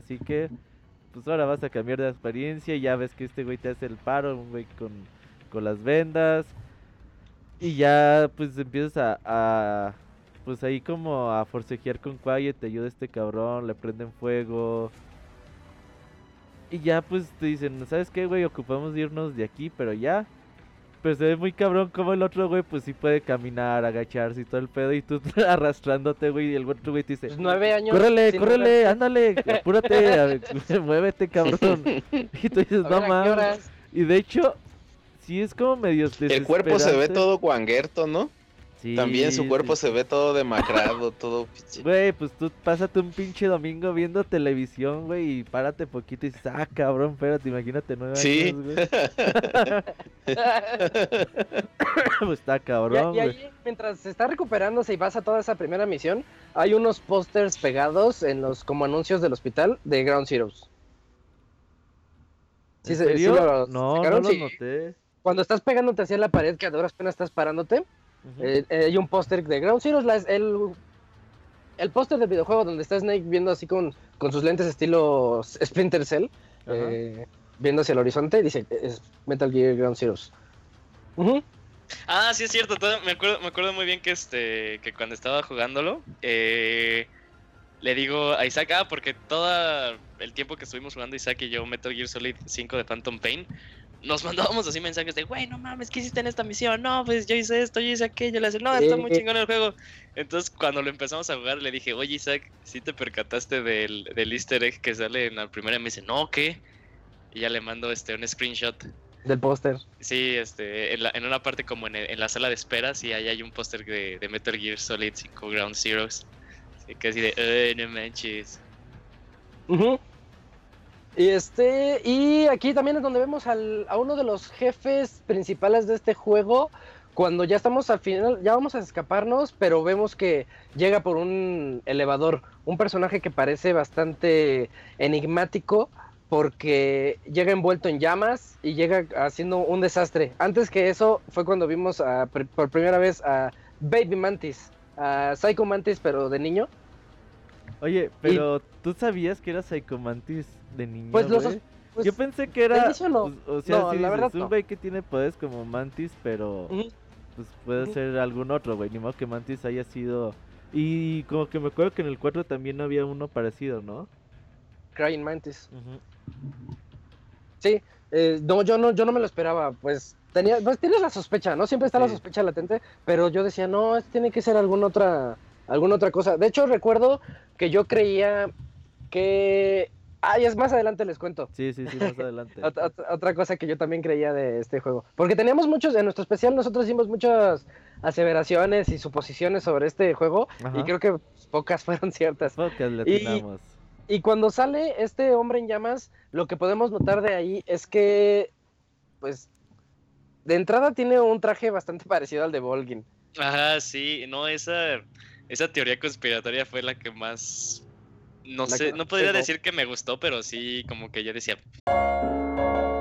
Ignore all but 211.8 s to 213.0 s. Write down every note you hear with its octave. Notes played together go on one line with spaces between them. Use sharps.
C#2 C#5 F5
C#3 A3
C#2 C#5 F5
C#5 F5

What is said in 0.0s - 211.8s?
Así que, pues ahora vas a cambiar de experiencia y ya ves que este güey te hace el paro, un güey con, con las vendas. Y ya pues empiezas a, a pues ahí como a forcejear con Quiet, te ayuda este cabrón, le prenden fuego. Y ya pues te dicen, ¿sabes qué, güey? Ocupamos irnos de aquí, pero ya. Pero se ve muy cabrón como el otro güey pues sí puede caminar, agacharse y todo el pedo y tú arrastrándote, güey, y el otro güey te dice, Pues nueve años. córrele, córrele, ándale, apúrate, a ver, muévete, cabrón. Y tú dices, no ¿a qué mames. Y de hecho, sí es como medio El cuerpo se ve todo guanguerto, ¿no? Sí, También su cuerpo sí, se ve todo demacrado, todo... pinche- Güey, pues tú pásate un pinche domingo viendo televisión, güey, y párate poquito y dices, ah, cabrón, espérate, imagínate nueve Sí. años, güey. pues está Y, cabrón, y güey. ahí, mientras se está recuperándose y pasa toda esa primera misión, hay unos pósters pegados en los como anuncios del hospital de Ground Zeroes. Sí, ¿En se- sí serio? lo no, sacaron, no lo sí. noté. Cuando estás pegándote hacia la pared, que a duras penas estás parándote, Eh, eh, hay un póster de Ground Zeroes, la- el, el póster del videojuego donde está Snake viendo así con, con sus lentes estilo Splinter Cell, eh, viendo hacia el horizonte, dice es Metal Gear Ground Zeroes. Ah, sí es cierto, todo- me acuerdo, me acuerdo muy bien que este que cuando estaba jugándolo, eh, le digo a Isaac, ah, porque todo el tiempo que estuvimos jugando Isaac y yo Metal Gear Solid 5 de Phantom Pain, nos mandábamos así mensajes de, güey, no mames, ¿qué hiciste en esta misión? No, pues yo hice esto, yo hice aquello, le hace, no, está muy chingón el juego. Entonces cuando lo empezamos a jugar le dije, oye Isaac, ¿sí te percataste del, del easter egg que sale en la primera? Y me dice, no, ¿qué? Y ya le mando este un screenshot Del póster. Sí, este, en, la- en una parte como en, el- en la sala de espera, sí, ahí hay un póster de, de Metal Gear Solid 5 Ground Zeroes. Sí, que así de, "Ay, no manches. Ujú. Y este, y aquí también es donde vemos al- a uno de los jefes principales de este juego. Cuando ya estamos al final, ya vamos a escaparnos, pero vemos que llega por un elevador. Un personaje que parece bastante enigmático porque llega envuelto en llamas y llega haciendo un desastre. Antes que eso fue cuando vimos a- por primera vez a Baby Mantis, a Psycho Mantis, pero de niño. Oye, pero ¿tú sabías que era Psychomantis de niño, Pues los-? Pues, Yo pensé que era... no. pues, o sea, No, sí la verdad un no. güey que tiene poderes como Mantis, pero... Pues puede ser algún otro, güey. Ni modo que Mantis haya sido. Y como que me acuerdo que en el 4 también había uno parecido, ¿no? Crying Mantis. Sí, eh, no, yo no, yo no me lo esperaba, pues tenía, pues tienes la sospecha, ¿no? Siempre está la sospecha latente, pero yo decía, no, esto tiene que ser alguna otra, alguna otra cosa. De hecho, recuerdo que yo creía que, ay, es más adelante les cuento. Sí, sí, sí, más adelante. Ot- ot- otra cosa que yo también creía de este juego. Porque teníamos muchos, en nuestro especial nosotros hicimos muchas aseveraciones y suposiciones sobre este juego Ajá. y creo que pocas fueron ciertas. Podcast le Y- atinamos. Y cuando sale este hombre en llamas, lo que podemos notar de ahí es que, pues, de entrada tiene un traje bastante parecido al de Volgin. Ajá, sí, no, esa, esa teoría conspiratoria fue la que más. No sé, no podría decir que me gustó, pero sí, como que yo decía,